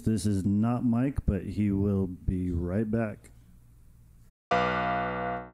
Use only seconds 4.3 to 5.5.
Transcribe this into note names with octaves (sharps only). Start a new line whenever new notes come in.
B1 B4 F5 D6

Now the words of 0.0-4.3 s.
This is not Mike, but he will be right back.